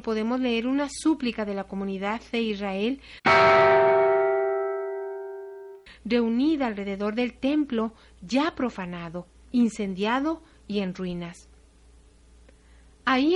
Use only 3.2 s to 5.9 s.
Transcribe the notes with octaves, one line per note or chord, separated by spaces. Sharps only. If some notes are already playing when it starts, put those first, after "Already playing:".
F#4 G4 A#4 C#5 E5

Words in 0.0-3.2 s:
podemos leer una súplica de la comunidad de Israel